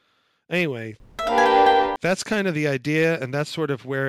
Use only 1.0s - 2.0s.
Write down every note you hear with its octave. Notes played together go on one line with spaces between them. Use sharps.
E5
A#3 D4 G4 B4 F5
G#5
G5
G5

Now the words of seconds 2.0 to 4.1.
that's kind of the idea and that's sort of where